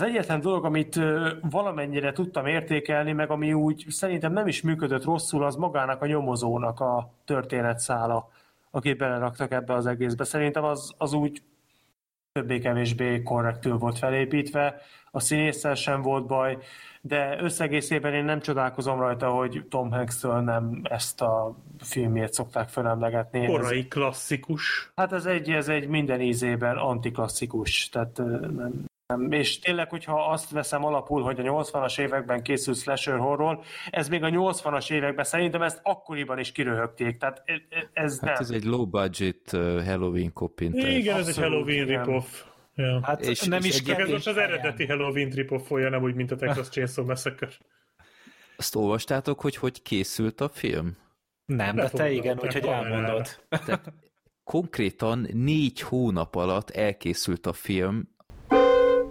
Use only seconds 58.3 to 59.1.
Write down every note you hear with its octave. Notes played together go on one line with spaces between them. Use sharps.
C#4 A4 B4 C5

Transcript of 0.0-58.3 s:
egyetlen dolog, amit valamennyire tudtam értékelni, meg ami úgy szerintem nem is működött rosszul, az magának a nyomozónak a történetszála akit beleraktak ebbe az egészbe. Szerintem az, az úgy többé-kevésbé korrektül volt felépítve, a színésszel sem volt baj, de összegészében én nem csodálkozom rajta, hogy Tom Hanks-től nem ezt a filmét szokták felemlegetni. Korai ez, klasszikus. Hát ez egy, ez egy minden ízében antiklasszikus, tehát nem, és tényleg, hogyha azt veszem alapul, hogy a 80-as években készült slasher horror, ez még a 80-as években szerintem ezt akkoriban is kiröhögték, tehát e, e, ez hát nem. ez egy low budget Halloween kopintás. Igen, ez egy Halloween rip-off. Ja. Hát és, nem és is kell. Ez most az eredeti Halloween rip olyan, nem úgy, mint a Texas Chainsaw Massacre. Azt olvastátok, hogy hogy készült a film? Nem, de te igen, úgyhogy elmondod. Tehát konkrétan négy hónap alatt elkészült a film,